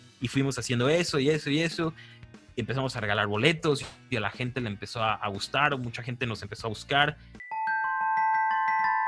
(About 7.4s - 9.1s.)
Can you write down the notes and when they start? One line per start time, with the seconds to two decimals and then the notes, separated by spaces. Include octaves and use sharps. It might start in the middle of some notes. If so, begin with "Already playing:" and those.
Already playing: B6
7.51 A5
7.67 G6
7.84 C6
8.01 A5
8.17 A5 B6
8.34 G6 B6
8.51 C6 A6
8.68 A5 B6
8.79 B6
8.84 B5 A6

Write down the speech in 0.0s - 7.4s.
Y fuimos haciendo eso y eso y eso. Y empezamos a regalar boletos y a la gente le empezó a, a gustar, mucha gente nos empezó a buscar